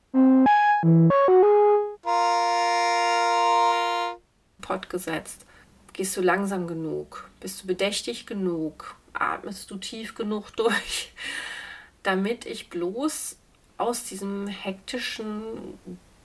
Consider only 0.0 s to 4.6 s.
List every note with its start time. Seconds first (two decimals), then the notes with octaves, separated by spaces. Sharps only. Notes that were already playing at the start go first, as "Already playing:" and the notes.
0.14 C4
0.46 G#5
0.83 E3
1.10 C#5
1.28 F#4
1.43 G#4
2.06 F4 A#4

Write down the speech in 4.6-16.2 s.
Pott gesetzt. Gehst du langsam genug? Bist du bedächtig genug? Atmest du tief genug durch? Damit ich bloß aus diesem hektischen